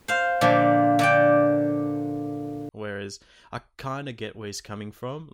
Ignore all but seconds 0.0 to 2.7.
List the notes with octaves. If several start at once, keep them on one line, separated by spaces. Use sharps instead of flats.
C5 F5
A#2 D3 F3
D3 D5 G5